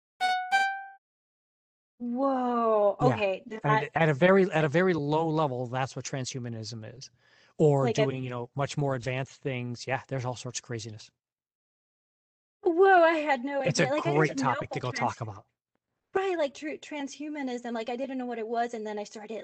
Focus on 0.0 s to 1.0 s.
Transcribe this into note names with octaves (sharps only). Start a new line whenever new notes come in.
F#5
G5